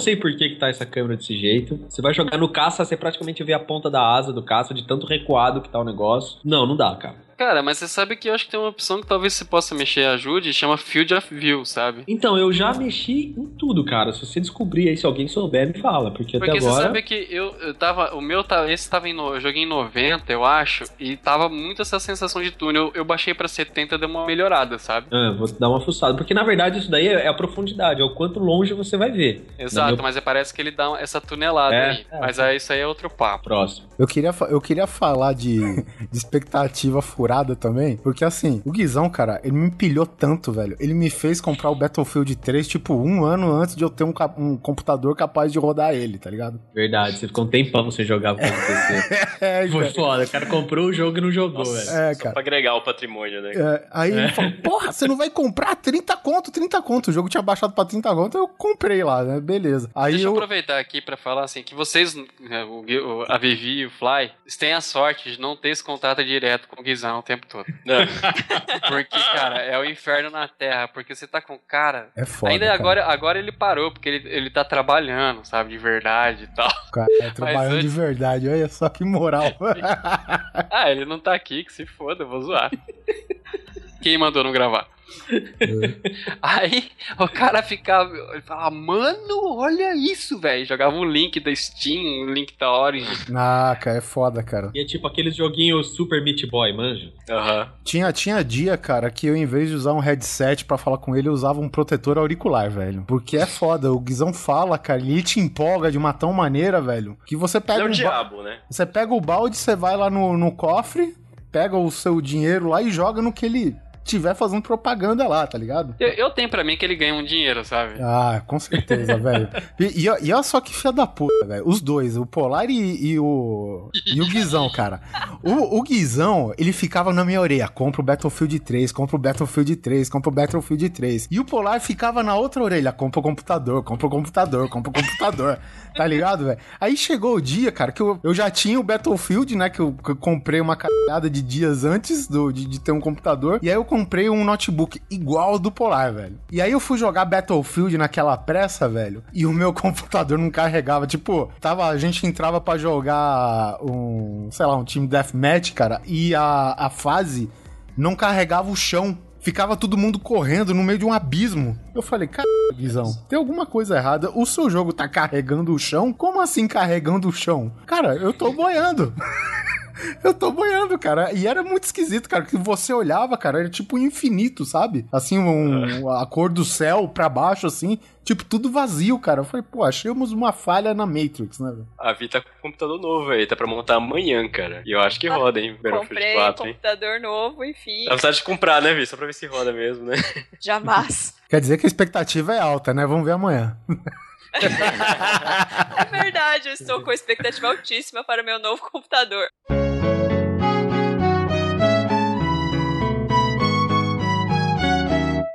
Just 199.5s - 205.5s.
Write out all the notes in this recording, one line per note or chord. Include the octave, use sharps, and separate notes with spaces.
C#2 C#3 G#3 C#5
F#2 C#3 E3 A3
F#2 C#3 E3 A3
B2 F#3 C#4 G#4
B2 F#3 C#4 G#4
F#2 D#3 F#3 F#4
F#2 D#3 F#3 D#5
A2 G#3 C#4 E5
A2 G#3 C#4 A5
D#2 C#3 E3 B5
D#2 C#3 E3
C#2 B2 A3
C#2 B2 A3 B5
G#2 D#3 G#3 B3 C#6
G#2 D#3 G#3 B3 C#6
G#2 D#3 F#3 B5
G#2 D#3 F#3 G#5
D#2 D#3 F#3 C#4 F#5
D#2 D#3 F#3 C#4 E5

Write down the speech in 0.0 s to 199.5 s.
sei por que, que tá essa câmera desse jeito. Você vai jogar no caça, você praticamente vê a ponta da asa do caça, de tanto recuado que tá o negócio. Não, não dá, cara. Cara, mas você sabe que eu acho que tem uma opção que talvez você possa mexer e ajude, chama Field of View, sabe? Então, eu já mexi em tudo, cara. Se você descobrir aí, se alguém souber, me fala. Porque, Porque até você agora. sabe que eu, eu tava. O meu tá. Esse tava em. no- Eu joguei em 90, eu acho. E tava muito essa sensação de túnel. Eu, eu baixei pra 70 deu uma melhorada, sabe? Ah, vou dar uma fuçada. Porque na verdade isso daí é é a profundidade, é o quanto longe você vai ver. Exato, meu mas é- parece que ele dá essa tunelada É, aí. é. Mas aí isso aí é outro papo. Próximo. Eu queria, eu queria falar de, de expectativa furada também, porque assim, o Guizão, cara, ele me empilhou tanto, velho. Ele me fez comprar o Battlefield 3, tipo, um ano antes de eu ter um, um computador capaz de rodar ele, tá ligado? Verdade, você ficou um tempão sem jogar com o PC. É, Foi velho. foda, o cara comprou o jogo e não jogou, velho. É, Só cara. pra agregar o patrimônio, né? É, aí ele falou, porra, você não vai comprar 30 conto, 30 conto. O jogo tinha baixado pra 30 conto, eu comprei lá, né? Beleza. Aí Deixa eu aproveitar aqui pra falar assim, que vocês, né, a Vivi e o Fly, têm a sorte de não ter esse contato direto com o Guizão o tempo todo. Não. Porque, cara, é o inferno na Terra, porque você tá com o cara... É foda. Ainda cara. agora, agora ele parou, porque ele, ele tá trabalhando, sabe, de verdade e tal. O cara tá trabalhando de antes- verdade, olha só que moral. Ah, ele não tá aqui, que se foda, eu vou zoar. Quem mandou não gravar? Aí o cara ficava. Ele falava, mano, olha isso, velho. Jogava um link da Steam, um link da Origin. ah, cara, é foda, cara. E é tipo aqueles joguinhos Super Meat Boy, manja? Aham. Tinha, tinha dia, cara, que eu, em vez de usar um headset pra falar com ele, eu usava um protetor auricular, velho. Porque é foda, o Guizão fala, cara, ele te empolga de uma tão maneira, velho, que você pega é o um diabo, né? Você pega o balde, você vai lá no, no cofre, pega o seu dinheiro lá e joga no que ele tiver fazendo propaganda lá, tá ligado? Eu, eu tenho pra mim que ele ganha um dinheiro, sabe? Ah, com certeza, velho. E, e, e olha só que filha da puta, velho. Os dois, o Polar e, e o. E o Guizão, cara. O, o Guizão, ele ficava na minha orelha: compra o Battlefield 3, compra o Battlefield 3, compra o Battlefield 3. E o Polar ficava na outra orelha: compra o computador, compra o computador, compra o computador. Tá ligado, velho? Aí chegou o dia, cara, que eu, eu já tinha o Battlefield, né? Que eu, que eu comprei uma caralhada de dias antes do, de, de ter um computador. E aí eu comprei um notebook igual ao do Polar, velho. E aí eu fui jogar Battlefield naquela pressa, velho. E o meu computador não carregava. Tipo, tava, a gente entrava pra jogar um, sei lá, um time deathmatch, cara. E a, a fase não carregava o chão. Ficava todo mundo correndo no meio de um abismo. Eu falei, cara, Guizão, tem alguma coisa errada. O seu jogo tá carregando o chão? Como assim carregando o chão? Cara, eu tô boiando. Eu tô boiando, cara. E era muito esquisito, cara. Que você olhava, cara, era tipo infinito, sabe? Assim, um, a cor do céu pra baixo, assim. Tipo, tudo vazio, cara. Eu falei, pô, achamos uma falha na Matrix, né, velho? A Vi tá com um computador novo aí, tá pra montar amanhã, cara. E eu acho que roda, hein, Battlefield Comprei 4, um hein. computador novo, enfim. Dá vontade de comprar, né, Vi? Só pra ver se roda mesmo, né? Jamais. Quer dizer que a expectativa é alta, né? Vamos ver amanhã. É verdade, eu estou com expectativa altíssima para meu novo computador.